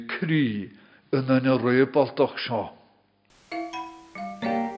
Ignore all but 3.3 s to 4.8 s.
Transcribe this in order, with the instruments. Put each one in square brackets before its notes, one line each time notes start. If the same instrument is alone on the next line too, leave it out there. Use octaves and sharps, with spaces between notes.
[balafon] E4 E5 F5
F#5 B5
G3 F5
[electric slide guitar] A#3 G4 [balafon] C#5 D5 F5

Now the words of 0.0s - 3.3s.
cri yn yn y rhywbaltoch sio.